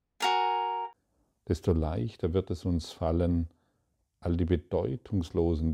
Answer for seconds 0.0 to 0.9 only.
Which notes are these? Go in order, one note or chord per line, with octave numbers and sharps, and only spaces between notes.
F#4 A#4 G#5